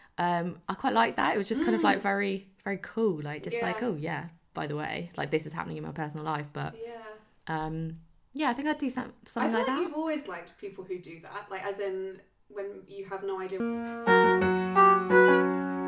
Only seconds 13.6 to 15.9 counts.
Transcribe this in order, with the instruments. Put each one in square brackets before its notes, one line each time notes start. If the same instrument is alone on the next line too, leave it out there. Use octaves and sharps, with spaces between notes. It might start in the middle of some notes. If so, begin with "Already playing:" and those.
Already playing: [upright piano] A#3
[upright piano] F#3 F#4 [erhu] A#4
[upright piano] F#3 F#4
F#3 F#4
[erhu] G4
[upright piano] F#3 F#4 [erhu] B4
[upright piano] C#4